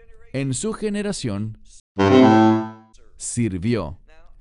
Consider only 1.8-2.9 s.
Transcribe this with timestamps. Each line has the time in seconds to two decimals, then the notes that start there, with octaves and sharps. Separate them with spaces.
1.98 G2
2.10 C3
2.21 A2